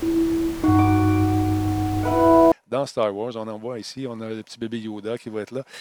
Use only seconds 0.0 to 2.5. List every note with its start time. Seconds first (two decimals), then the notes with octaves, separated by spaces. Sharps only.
0.02 E4
0.64 G2 D#4 F#4
0.79 D6
2.03 E4 B4 F#5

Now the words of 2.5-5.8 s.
dans Star Wars. On en voit ici, on a le petit bébé Yoda qui va être là.